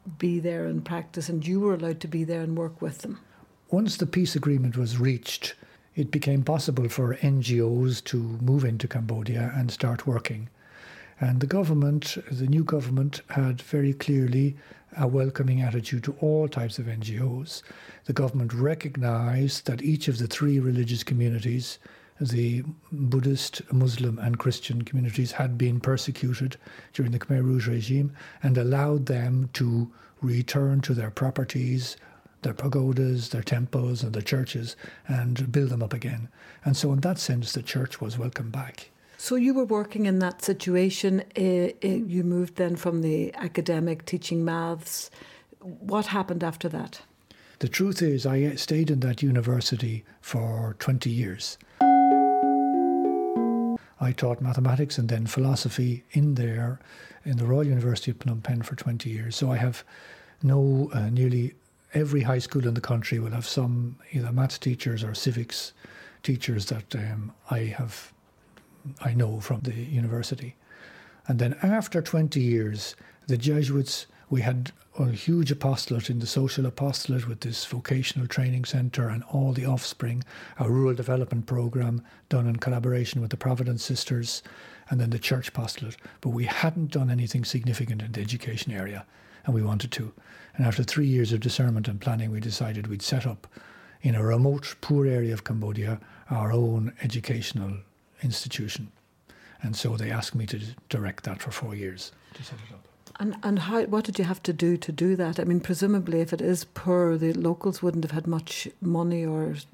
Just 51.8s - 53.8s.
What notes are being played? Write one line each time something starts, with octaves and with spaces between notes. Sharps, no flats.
C#4 F#5
G#4
C#4
F4
G#4
A#3